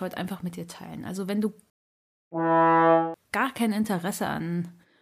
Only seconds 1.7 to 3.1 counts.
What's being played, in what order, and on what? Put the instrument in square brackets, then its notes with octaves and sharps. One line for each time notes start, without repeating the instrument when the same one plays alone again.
[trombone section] E3